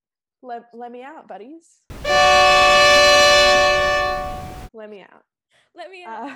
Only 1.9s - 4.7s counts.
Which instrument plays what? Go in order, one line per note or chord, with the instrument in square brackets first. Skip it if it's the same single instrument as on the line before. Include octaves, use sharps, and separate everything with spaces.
[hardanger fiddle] F#4 D5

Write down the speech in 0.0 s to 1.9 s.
let, let me out, buddies.